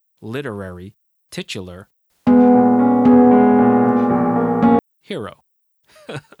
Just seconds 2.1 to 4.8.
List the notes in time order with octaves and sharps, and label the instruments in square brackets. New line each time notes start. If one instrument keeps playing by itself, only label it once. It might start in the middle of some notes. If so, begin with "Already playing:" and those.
[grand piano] G#3 [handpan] B3
[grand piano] A#2
C#4
[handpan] B3 [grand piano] G#4
[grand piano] G#3
A#2
A#2
A#1
A#3
[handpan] A#3 [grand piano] C#4